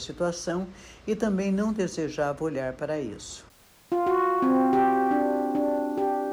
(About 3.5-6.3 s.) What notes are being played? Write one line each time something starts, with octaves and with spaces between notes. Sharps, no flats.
F4
F#4
C4
G4
D4
D4
G4